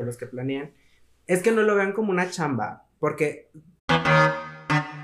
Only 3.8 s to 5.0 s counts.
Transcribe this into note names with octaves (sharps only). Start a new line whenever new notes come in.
E2 E3
D#2 D#3
D3